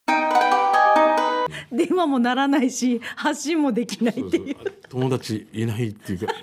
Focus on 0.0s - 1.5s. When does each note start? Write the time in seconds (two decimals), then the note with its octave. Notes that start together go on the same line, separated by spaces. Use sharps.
0.08 D#4 G5
0.31 B4 F#5
0.41 G5
0.51 G4
0.73 D#5 G#5
0.96 D#4
1.17 B4